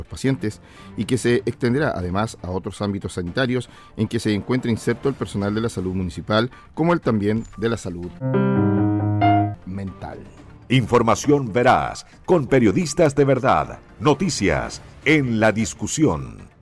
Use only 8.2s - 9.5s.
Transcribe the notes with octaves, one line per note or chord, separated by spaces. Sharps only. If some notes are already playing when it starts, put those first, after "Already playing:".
Already playing: C3
G3
G#2
G#2
G#2
G#2 F5